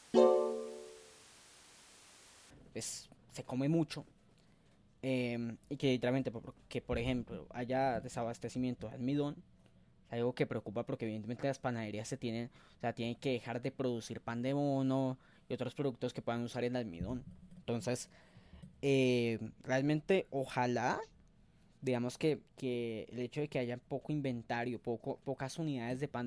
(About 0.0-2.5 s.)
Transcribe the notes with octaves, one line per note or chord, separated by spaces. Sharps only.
A#3 F#4 A4 C5 D5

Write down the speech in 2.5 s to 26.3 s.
pues se come mucho. Em, y que literalmente, que por ejemplo haya desabastecimiento de almidón, algo que preocupa porque evidentemente las panaderías se tienen, o sea, tienen que dejar de producir pan de bono y otros productos que puedan usar el almidón. Entonces, eh, realmente ojalá, digamos que, que, el hecho de que haya poco inventario, poco, pocas unidades de pan